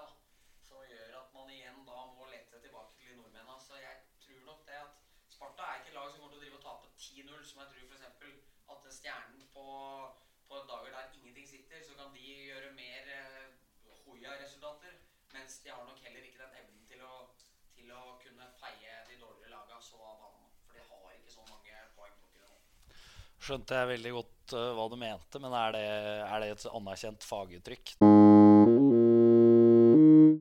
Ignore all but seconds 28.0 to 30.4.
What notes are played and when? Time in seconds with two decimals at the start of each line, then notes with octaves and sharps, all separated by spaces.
28.01 G#2
28.65 A#2
28.78 C#3
28.91 A#2
29.94 D#3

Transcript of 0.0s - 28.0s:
da Som gjør at man igjen da må lete tilbake til de nordmennene. Så jeg tror nok det at Sparta er ikke et lag som kommer til å drive og tape 10-0, som jeg tror f.eks. at Stjernen på, på dager der ingenting sitter, så kan de gjøre mer eh, Hoia-resultater. Mens de har nok heller ikke den evnen til å, til å kunne feie de dårligere laga så av banen. For de har ikke så mange poengplukkere nå. Skjønte jeg veldig godt uh, hva du mente, men er det, er det et anerkjent faguttrykk?